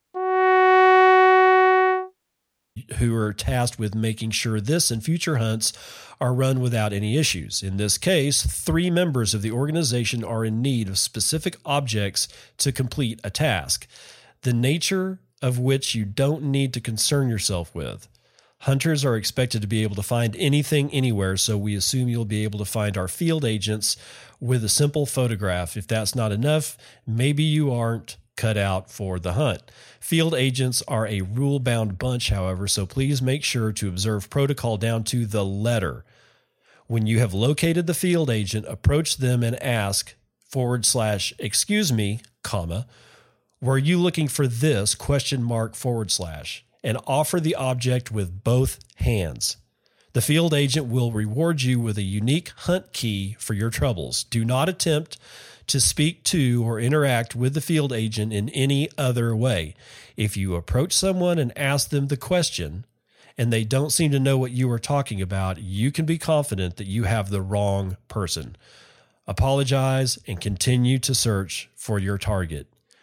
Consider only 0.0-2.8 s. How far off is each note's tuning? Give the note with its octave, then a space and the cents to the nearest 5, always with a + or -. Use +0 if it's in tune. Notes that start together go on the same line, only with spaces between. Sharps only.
F#4 +15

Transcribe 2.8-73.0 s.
who are tasked with making sure this and future hunts are run without any issues. In this case, three members of the organization are in need of specific objects to complete a task, the nature of which you don't need to concern yourself with. Hunters are expected to be able to find anything anywhere, so we assume you'll be able to find our field agents with a simple photograph. If that's not enough, maybe you aren't cut out for the hunt. Field agents are a rule bound bunch, however, so please make sure to observe protocol down to the letter. When you have located the field agent, approach them and ask forward slash excuse me, comma, were you looking for this question mark forward slash? And offer the object with both hands. The field agent will reward you with a unique hunt key for your troubles. Do not attempt to speak to or interact with the field agent in any other way. If you approach someone and ask them the question, and they don't seem to know what you are talking about, you can be confident that you have the wrong person. Apologize and continue to search for your target,